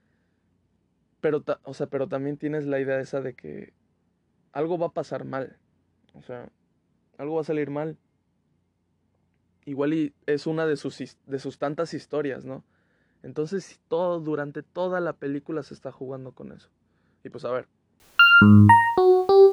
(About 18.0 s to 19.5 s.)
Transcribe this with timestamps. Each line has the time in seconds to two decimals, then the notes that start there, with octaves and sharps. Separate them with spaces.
18.19 F6
18.42 G#2
18.69 A#5
18.98 F#4
19.29 G4